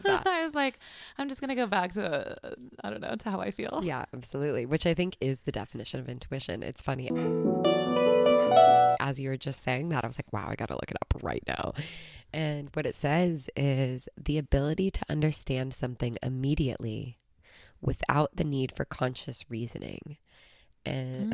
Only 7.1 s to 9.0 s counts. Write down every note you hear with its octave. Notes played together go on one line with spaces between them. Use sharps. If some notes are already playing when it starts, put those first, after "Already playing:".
Already playing: E3 B3
A4
F#3
F#4 D5
B3
B4
A4
B3 D5
B2
F#5
E5
B2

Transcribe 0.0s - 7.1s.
that. I was like, I'm just going to go back to, I don't know, to how I feel. Yeah, absolutely. Which I think is the definition of intuition. It's funny.